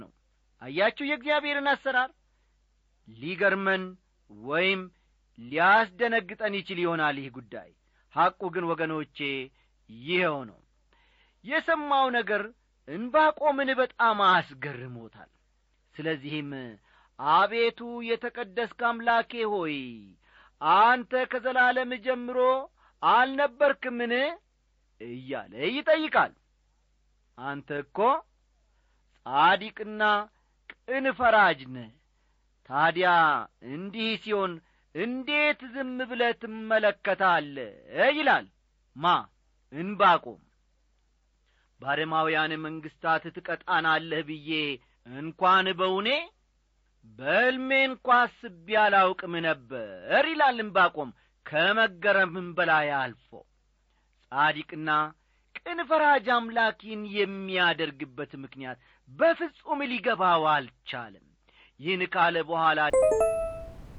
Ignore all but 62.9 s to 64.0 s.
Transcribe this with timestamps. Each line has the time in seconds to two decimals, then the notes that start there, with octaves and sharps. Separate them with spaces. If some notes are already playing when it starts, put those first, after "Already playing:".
62.93 C5
63.02 D#5
63.11 A4
63.20 E5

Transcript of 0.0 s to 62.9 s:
ነው። አያችሁ የእግዚአብሔርን አሰራር? ሊገርመን ወይም ሊያስደነግጠን ይችል ይሆናል ይህ ጉዳይ። ሐቁ ግን ወገኖቼ ይኸው ነው። የሰማው ነገር እንባቆምን በጣም አስገርሞታል። ስለዚህም አቤቱ የተቀደስክ አምላኬ ሆይ አንተ ከዘላለም ጀምሮ አልነበርክምን? እያለ ይጠይቃል። አንተ እኮ ጻዲቅና ቅን ፈራጅ ነ ታዲያ እንዲህ ሲሆን እንዴት ዝም ብለ ትመለከታለ ይላል። ማ? እንባቆም ባረማውያን መንግሥታት ትቀጣናለህ ብዬ እንኳን በውኔ በሕልሜ እንኳ አስቤ አላውቅም ነበር ይላል እንባቆም ከመገረምም በላይ አልፎ ጻዲቅና ቅን ፈራጅ አምላኪን የሚያደርግበት ምክንያት በፍጹም ሊገባው አልቻለም። ይህን ካለ በኋላ